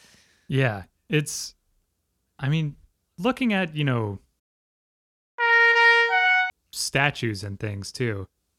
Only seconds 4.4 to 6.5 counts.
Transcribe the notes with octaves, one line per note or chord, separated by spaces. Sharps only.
A#4
A#4
F#5